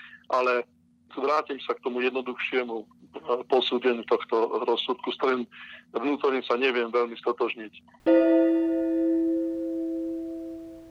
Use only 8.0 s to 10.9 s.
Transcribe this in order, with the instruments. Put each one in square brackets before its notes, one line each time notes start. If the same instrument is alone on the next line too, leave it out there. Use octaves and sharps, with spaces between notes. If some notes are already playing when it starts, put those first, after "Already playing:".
[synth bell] E4 C5 E5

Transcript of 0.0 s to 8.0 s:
Ale vrátim sa k tomu jednoduchšiemu e, posúdeniu tohto rozsudku, s ktorým vnútorne sa neviem veľmi stotožniť.